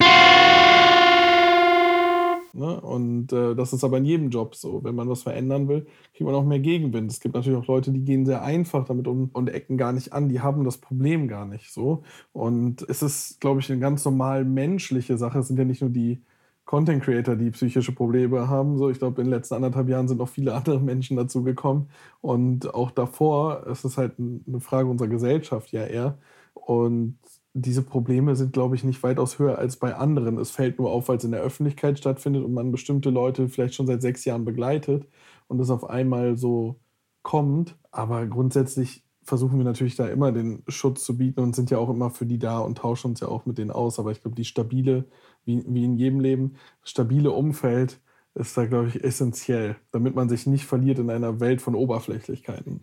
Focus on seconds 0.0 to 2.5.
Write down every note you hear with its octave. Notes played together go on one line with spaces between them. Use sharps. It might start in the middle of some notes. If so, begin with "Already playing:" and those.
F4 F#4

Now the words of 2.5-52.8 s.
Ne? Und äh, das ist aber in jedem Job so. Wenn man was verändern will, kriegt man auch mehr Gegenwind. Es gibt natürlich auch Leute, die gehen sehr einfach damit um und ecken gar nicht an. Die haben das Problem gar nicht so. Und es ist, glaube ich, eine ganz normal menschliche Sache. Es sind ja nicht nur die Content Creator, die psychische Probleme haben. So, ich glaube, in den letzten anderthalb Jahren sind auch viele andere Menschen dazu gekommen. Und auch davor ist es halt eine Frage unserer Gesellschaft ja eher. Und diese Probleme sind, glaube ich, nicht weitaus höher als bei anderen. Es fällt nur auf, weil es in der Öffentlichkeit stattfindet und man bestimmte Leute vielleicht schon seit sechs Jahren begleitet und es auf einmal so kommt. Aber grundsätzlich versuchen wir natürlich da immer den Schutz zu bieten und sind ja auch immer für die da und tauschen uns ja auch mit denen aus. Aber ich glaube, die stabile, wie, wie in jedem Leben, stabile Umfeld ist da, glaube ich, essentiell, damit man sich nicht verliert in einer Welt von Oberflächlichkeiten.